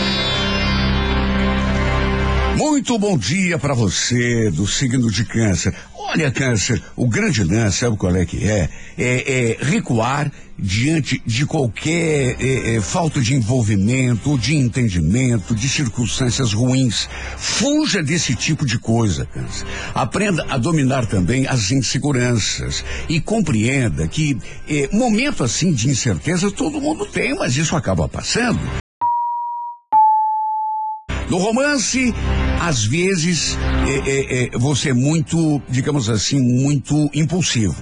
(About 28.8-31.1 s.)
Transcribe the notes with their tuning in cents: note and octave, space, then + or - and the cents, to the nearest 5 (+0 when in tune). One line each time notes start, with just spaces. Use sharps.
A#5 +40
A5 -25